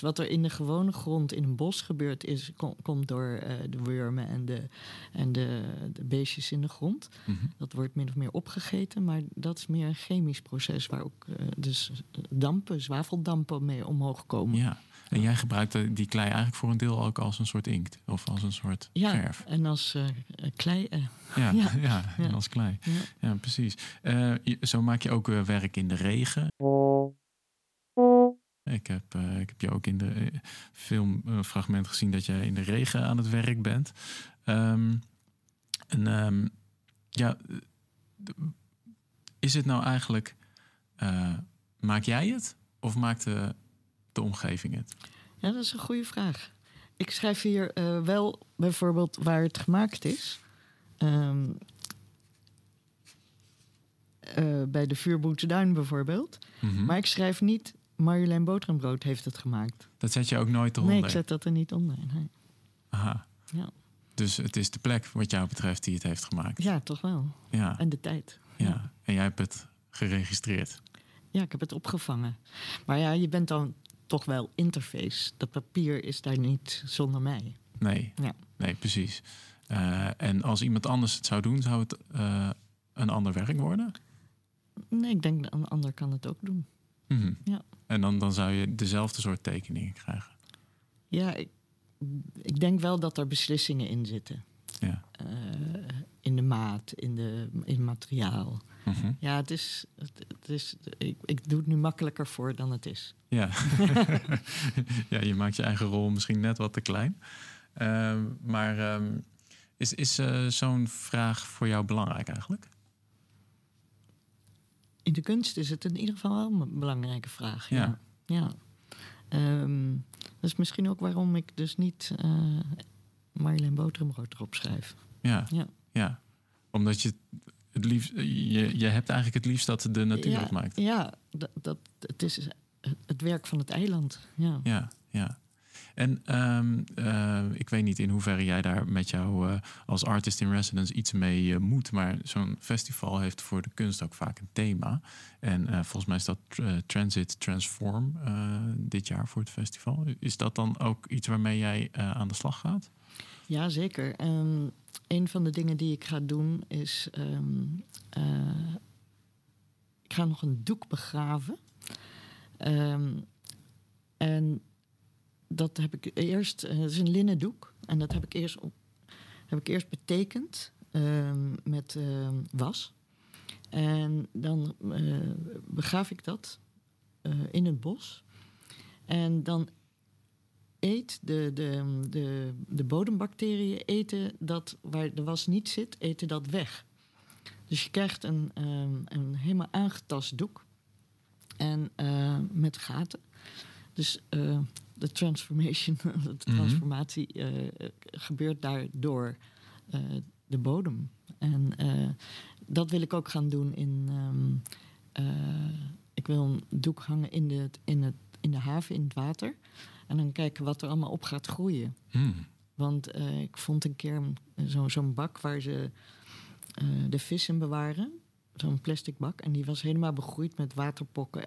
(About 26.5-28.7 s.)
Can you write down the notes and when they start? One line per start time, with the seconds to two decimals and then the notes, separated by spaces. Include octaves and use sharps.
26.61 C#3
27.98 B3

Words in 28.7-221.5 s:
Ik heb, eh, ik heb je ook in de filmfragment gezien dat jij in de regen aan het werk bent. Ehm, en ehm, ja, is het nou eigenlijk, maak jij het of maakt de, de omgeving het? Ja, dat is een goede vraag. Ik schrijf hier eh, wel bijvoorbeeld waar het gemaakt is. Ehm, eh, bij de Vuurboetsduin bijvoorbeeld. Mhm. Maar ik schrijf niet Marjolein Boterhambrood heeft het gemaakt. Dat zet je ook nooit eronder. Nee, ik zet dat er niet onder. Nee. Aha. Ja. Dus het is de plek wat jou betreft die het heeft gemaakt. ja, toch wel. Ja, En de tijd. ja. En jij hebt het geregistreerd. Ja, ik heb het opgevangen. Maar ja, je bent dan toch wel interface. Dat papier is daar niet zonder mij. Nee, Ja. nee, precies. Eh, en als iemand anders het zou doen, zou het eh, een ander werk worden? Nee, ik denk dat een ander kan het ook doen. Mhm. Ja. En dan, dan zou je dezelfde soort tekeningen krijgen. Ja, ik, ik denk wel dat er beslissingen in zitten. Ja. Eh, in de maat, in, de, in het Mhm. Ja, het is, het, is, ik, ik doe het nu makkelijker voor dan het is. Ja. ja, je maakt je eigen rol misschien net wat te klein. Ehm, maar ehm, is, is eh, zo'n vraag voor jou belangrijk eigenlijk? In de kunst is het in ieder geval wel een belangrijke vraag. Ja. Ja. ja. Ehm, dat is misschien ook waarom ik dus niet eh Marjolein Boterhambrood erop schrijf. Ja, Ja. ja. omdat je het liefst, je, je hebt eigenlijk het liefst dat de natuur ja, het maakt. Ja, dat, dat, het is het, het werk van het eiland. Ja. Ja, ja. En ehm, eh, ik weet niet in hoeverre jij daar met jou eh, als artist in residence iets mee eh, moet. Maar zo'n festival heeft voor de kunst ook vaak een thema. En volgens mij is dat Transit Transform dit jaar voor het festival. Is dat dan ook iets waarmee jij aan de slag gaat? Ja, zeker. Ehm, een van de dingen die ik ga doen is. ehm, eh, ik ga nog een doek begraven. En dat heb ik eerst. eh, Het is een linnen doek. En dat heb ik eerst op. heb ik eerst betekend ehm, met ehm, was. En dan uh, begaaf ik dat uh, in het bos. En dan eet de, de, de, de bodembacteriën eten dat waar de was niet zit, eten dat weg. Dus je krijgt een, um, een helemaal aangetast doek. En met gaten. Dus de transformation, de transformatie uh, gebeurt daardoor de bodem. En dat wil ik ook gaan doen in. Um, ik wil een doek hangen in de, in, het, in de haven, in het water. En dan kijken wat er allemaal op gaat groeien. Hmm. Want ik vond een keer zo'n zo bak waar ze de vis in bewaren. Zo'n plastic bak. En die was helemaal begroeid met waterpokken.